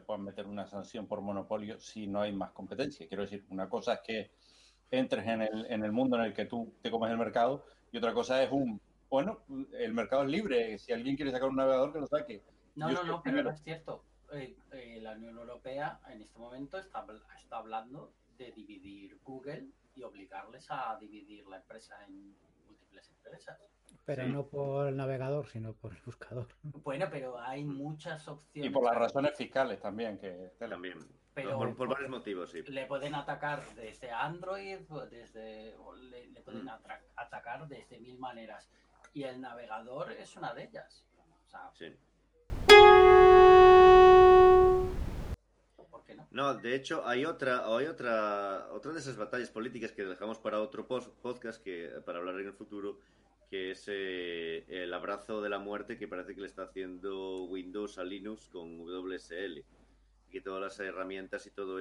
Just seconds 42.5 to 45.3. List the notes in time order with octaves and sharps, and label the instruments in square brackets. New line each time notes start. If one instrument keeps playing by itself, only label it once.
[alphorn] F#4 [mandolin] G#4